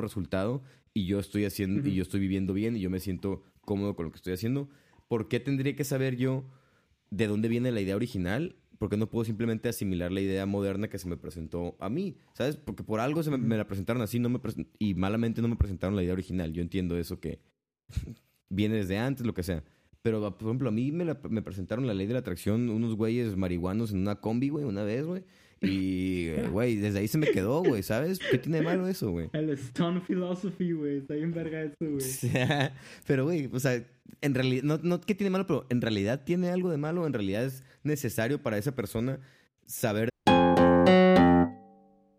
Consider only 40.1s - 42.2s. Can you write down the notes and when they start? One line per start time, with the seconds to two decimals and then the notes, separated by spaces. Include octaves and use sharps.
40.27 F2 G#5
40.57 F2
40.86 F#3
41.16 F2